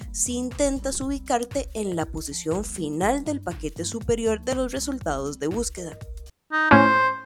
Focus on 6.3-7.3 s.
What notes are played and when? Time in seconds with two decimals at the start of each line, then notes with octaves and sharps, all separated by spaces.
6.52 D#4
6.71 A2 C#4 C5